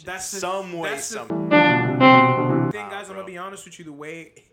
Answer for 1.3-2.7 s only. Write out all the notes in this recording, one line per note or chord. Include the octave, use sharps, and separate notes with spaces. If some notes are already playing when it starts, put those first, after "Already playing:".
Already playing: E3 G3 A3
D3 F3 D4
B2
D3
C3
C3 C4
B2
C3
B2 D3
C3 E3